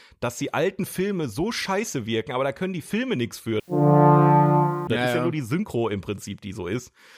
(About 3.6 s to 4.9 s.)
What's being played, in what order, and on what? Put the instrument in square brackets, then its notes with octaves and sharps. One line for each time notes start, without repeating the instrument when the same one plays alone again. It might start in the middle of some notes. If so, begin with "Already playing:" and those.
[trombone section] D3 F3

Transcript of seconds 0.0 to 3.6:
dass die alten Filme so scheiße wirken, aber da können die Filme nichts für.